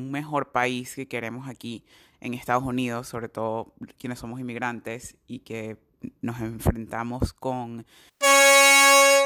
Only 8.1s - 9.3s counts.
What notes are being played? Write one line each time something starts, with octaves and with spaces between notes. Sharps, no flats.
C#4 C#5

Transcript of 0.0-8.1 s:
un mejor país que queremos aquí en Estados Unidos, sobre todo quienes somos inmigrantes y que nos enfrentamos con